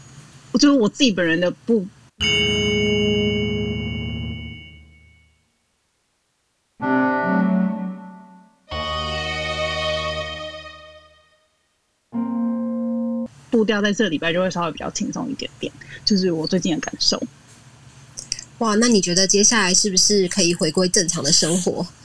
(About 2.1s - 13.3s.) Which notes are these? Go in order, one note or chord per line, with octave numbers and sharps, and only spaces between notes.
D#2 A2 G#3 C#7 F7 F#7
C3 D4
F#3 A3
D#2 F#4 D#5
A#2 A#3 C4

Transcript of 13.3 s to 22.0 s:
步调在这礼拜就会稍微比较轻松一点点，就是我最近的感受。哇，那你觉得接下来是不是可以回归正常的生活？